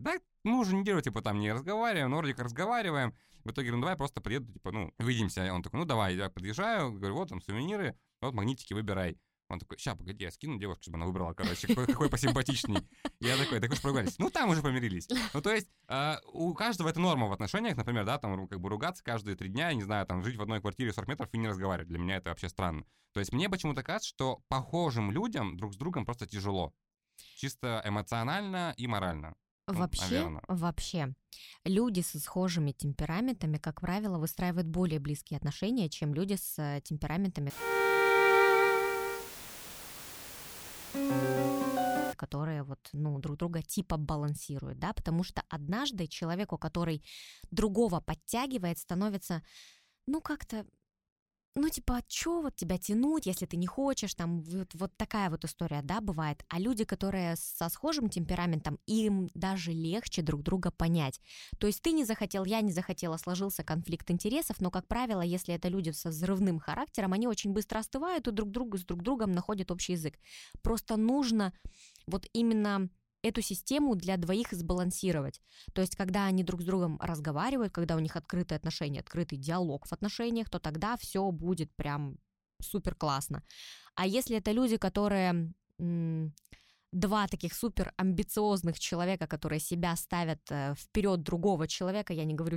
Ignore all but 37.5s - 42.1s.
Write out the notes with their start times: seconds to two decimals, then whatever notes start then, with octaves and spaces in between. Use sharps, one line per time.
37.61 G4 A#4
40.94 C#4
41.09 C3
41.23 G4
41.37 C#4
41.61 C4
41.77 F#5
41.95 D4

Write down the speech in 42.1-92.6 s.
которые вот, ну, друг друга типа балансируют, да, потому что однажды человеку, который другого подтягивает, становится, ну, как-то ну, типа, а чё вот тебя тянуть, если ты не хочешь, там, вот, вот такая вот история, да, бывает. А люди, которые со схожим темпераментом, им даже легче друг друга понять. То есть ты не захотел, я не захотела, сложился конфликт интересов, но, как правило, если это люди со взрывным характером, они очень быстро остывают и друг друга с друг другом находят общий язык. Просто нужно вот именно эту систему для двоих сбалансировать. То есть, когда они друг с другом разговаривают, когда у них открытые отношения, открытый диалог в отношениях, то тогда все будет прям супер классно. А если это люди, которые два таких супер амбициозных человека, которые себя ставят э, вперед другого человека, я не говорю